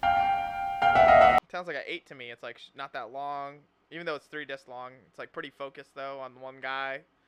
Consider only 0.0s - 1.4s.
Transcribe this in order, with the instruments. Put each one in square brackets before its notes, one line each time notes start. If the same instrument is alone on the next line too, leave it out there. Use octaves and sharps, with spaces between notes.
[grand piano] F5 G5
F5 G5
E5 F#5
D#5 F5
E5 F#5